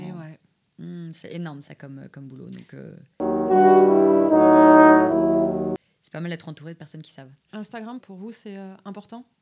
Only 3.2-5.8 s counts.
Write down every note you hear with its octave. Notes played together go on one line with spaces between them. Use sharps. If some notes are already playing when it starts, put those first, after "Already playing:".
Already playing: D#2 D#3 F#3
G2 D#3 G3 F#4
E4
A2 F#3 D#4
D#2 D#3 F#3 E4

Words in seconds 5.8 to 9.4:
c'est pas mal d'être entouré de personnes qui savent. Instagram pour vous c'est euh, important?